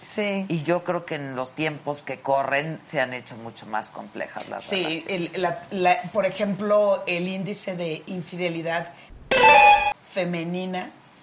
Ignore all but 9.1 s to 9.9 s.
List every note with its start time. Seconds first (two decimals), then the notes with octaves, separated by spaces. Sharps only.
9.32 C5
9.38 B4
9.43 A5
9.49 D5
9.54 G#5